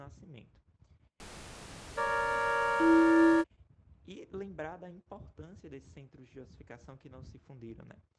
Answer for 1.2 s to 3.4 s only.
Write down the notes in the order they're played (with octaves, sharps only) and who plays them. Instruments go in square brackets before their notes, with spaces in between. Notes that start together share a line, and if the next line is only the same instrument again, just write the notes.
[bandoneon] A#4 C#5 D5
[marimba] E4